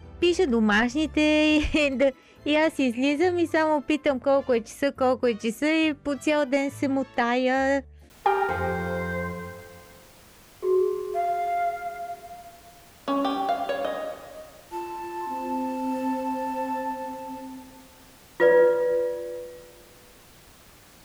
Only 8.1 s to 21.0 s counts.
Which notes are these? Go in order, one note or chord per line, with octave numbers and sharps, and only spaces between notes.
G4 A#4 G5
F2 C5
F#4 G#4
F5
C#4
G4
F5
C#5
D#5
F4 A5
C4
F4 B4 D5